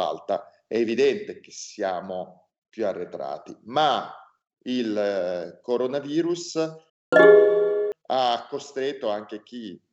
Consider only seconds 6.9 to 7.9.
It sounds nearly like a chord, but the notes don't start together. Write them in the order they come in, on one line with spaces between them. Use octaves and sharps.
B4 D#5 G4 G#4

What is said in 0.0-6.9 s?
alta, è evidente che siamo più arretrati, ma il eh, coronavirus